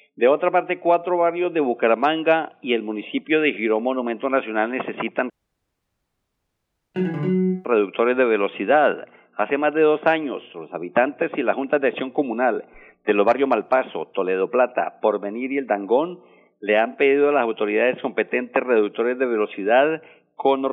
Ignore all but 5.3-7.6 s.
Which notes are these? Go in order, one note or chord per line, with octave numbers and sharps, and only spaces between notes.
F#3
E3
D3
F#3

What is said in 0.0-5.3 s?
De otra parte, cuatro barrios de Bucaramanga y el municipio de Girón Monumento Nacional necesitan